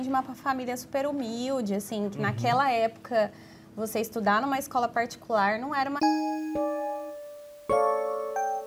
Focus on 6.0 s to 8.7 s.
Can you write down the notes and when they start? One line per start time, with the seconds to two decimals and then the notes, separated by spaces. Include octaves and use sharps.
6.01 D#4 G#5
6.55 D5
7.70 A4 C#5 D5 F5 C#6
8.36 G5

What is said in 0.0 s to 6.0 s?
de uma família super humilde, assim, Uhum. que naquela época você estudar numa escola particular não era uma